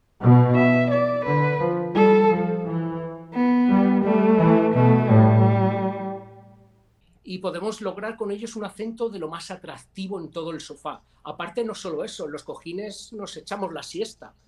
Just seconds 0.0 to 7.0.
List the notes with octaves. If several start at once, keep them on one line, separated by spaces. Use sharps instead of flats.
B2
E5
D5
D3 B4
F3
G3 A4
F3
E3
B3
G3
G3 A3
E3
B2 A3
A2 G3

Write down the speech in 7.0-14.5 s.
y podemos lograr con ellos un acento de lo más atractivo en todo el sofá. Aparte, no solo eso, los cojines nos echamos la siesta